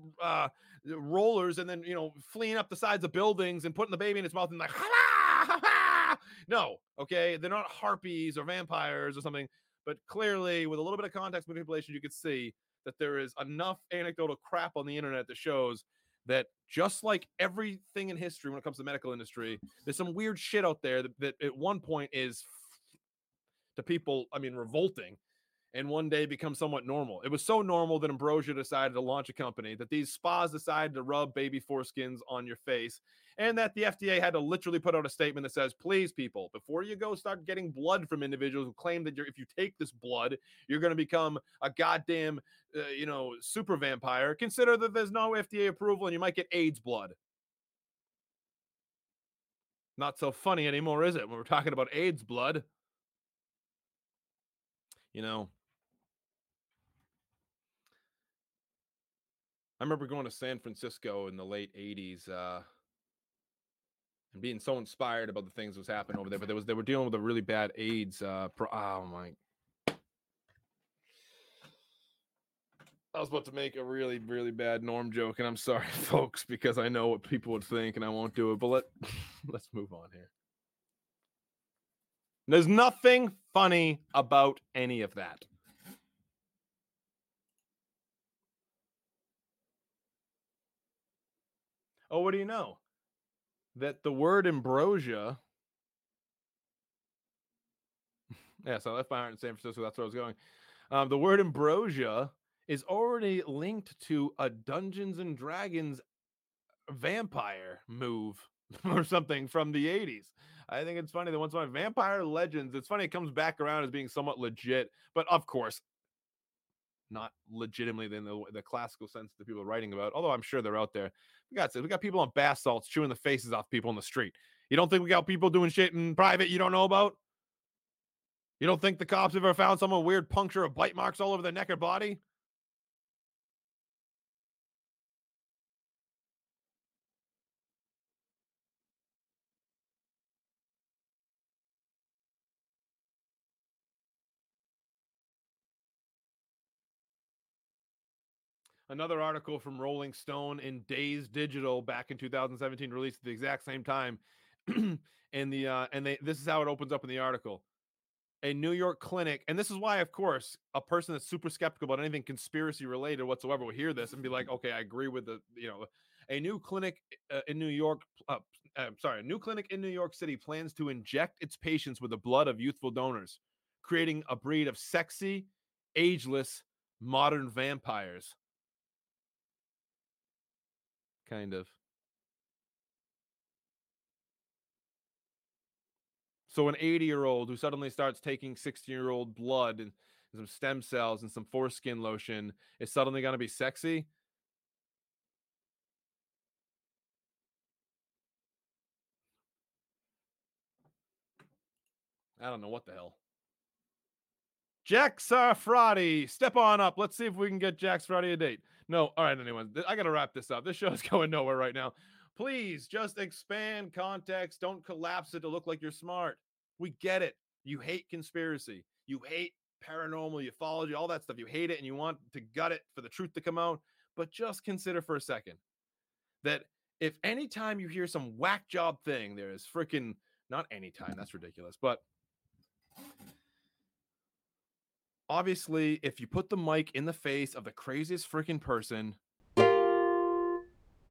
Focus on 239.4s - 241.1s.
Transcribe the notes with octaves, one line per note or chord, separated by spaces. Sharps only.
F4 G4 A#4 D5 F5